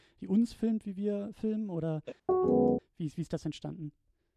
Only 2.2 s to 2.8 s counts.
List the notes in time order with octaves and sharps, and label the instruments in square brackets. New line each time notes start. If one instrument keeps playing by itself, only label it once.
[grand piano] F#4
[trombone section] F#2 D#3 G#3 B3 [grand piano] G#4